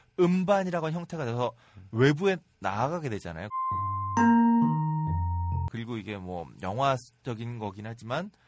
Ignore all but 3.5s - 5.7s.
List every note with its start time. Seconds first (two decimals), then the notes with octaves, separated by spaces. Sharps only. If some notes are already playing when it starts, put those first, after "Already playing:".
Already playing: C6
3.72 G2
4.17 A#3 A#5
4.62 D#3
5.07 F2
5.52 C3